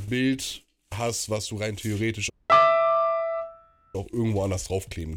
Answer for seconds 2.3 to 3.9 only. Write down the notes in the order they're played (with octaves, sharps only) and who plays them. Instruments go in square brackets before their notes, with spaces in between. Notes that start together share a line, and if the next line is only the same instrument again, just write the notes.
[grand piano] E5 D6